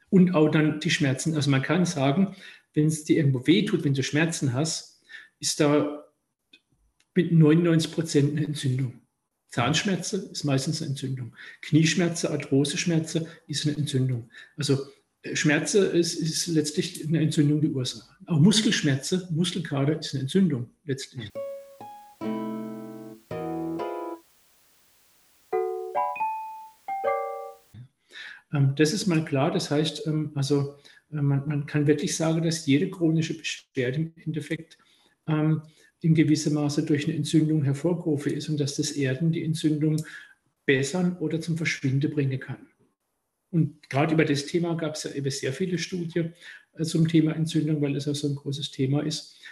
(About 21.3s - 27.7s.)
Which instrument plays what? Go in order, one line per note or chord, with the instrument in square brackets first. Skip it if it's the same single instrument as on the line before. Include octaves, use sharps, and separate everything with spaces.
[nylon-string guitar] C#5
G#5
C3 A3 D#4 E4
E2 E3 F#4 A#4 D#5
E4 F4 G#4 B4 C5 D#5
[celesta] F#4 A4 F#5
D5 F#5 G#5 B5
A5 D#7
G5
A#4 C#5 D5 G5 D6 C7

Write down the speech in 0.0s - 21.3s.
und auch dann die Schmerzen. Also man kann sagen, wenn es dir irgendwo wehtut, wenn du Schmerzen hast, ist da mit 99 Prozent eine Entzündung. Zahnschmerze ist meistens eine Entzündung. Knieschmerze, Arthroseschmerze ist eine Entzündung. Also äh, Schmerze ist, ist letztlich eine Entzündung die Ursache. Auch Muskelschmerze, Muskelkater ist eine Entzündung letztlich.